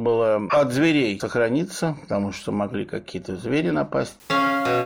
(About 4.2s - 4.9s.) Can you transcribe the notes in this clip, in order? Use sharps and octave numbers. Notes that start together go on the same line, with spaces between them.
C#4 F5
B2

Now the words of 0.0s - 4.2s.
было от зверей сохраниться, потому что могли какие-то звери напасть,